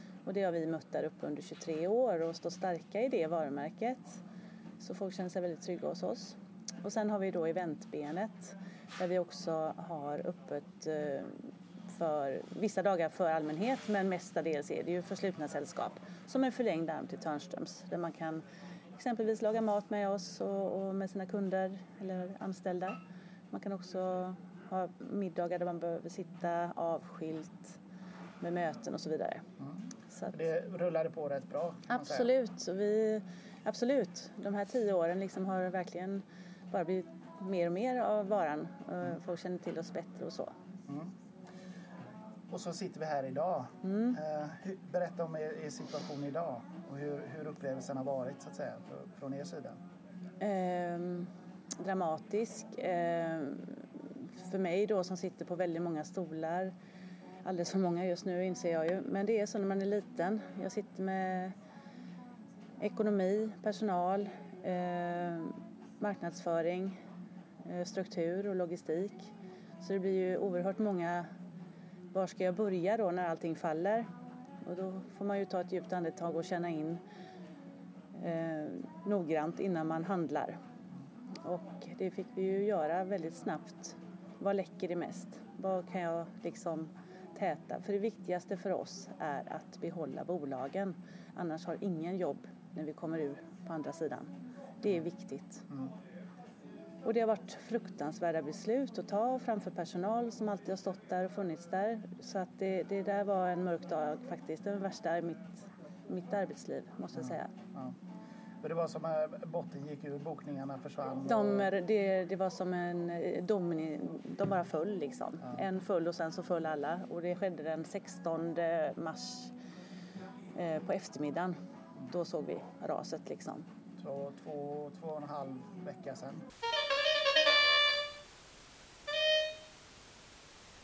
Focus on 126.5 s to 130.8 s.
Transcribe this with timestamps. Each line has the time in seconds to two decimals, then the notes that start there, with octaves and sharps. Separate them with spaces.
126.63 A#4
126.72 D#5
126.76 D5
126.90 C#5
126.97 D5
127.05 D#5
127.15 D5
127.25 C#5
127.36 D#5
127.46 D5
129.08 D5
129.13 D#5